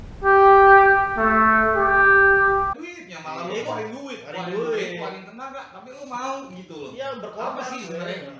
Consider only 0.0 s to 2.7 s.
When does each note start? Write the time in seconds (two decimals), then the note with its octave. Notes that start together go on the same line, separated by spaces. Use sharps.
0.24 G4
1.18 A3
1.76 G4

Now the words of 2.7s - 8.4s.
duitnya, malah lu Iya. keluarin duit, Keluarin keluarin duit. keluarin tenaga, tapi lu mau gitu loh. Iya berkorban Apa sih sebenarnya?